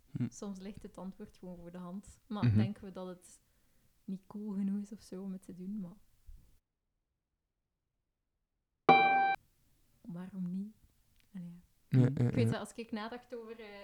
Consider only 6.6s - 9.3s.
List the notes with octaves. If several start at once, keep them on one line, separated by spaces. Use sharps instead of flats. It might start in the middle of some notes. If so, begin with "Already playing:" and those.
G5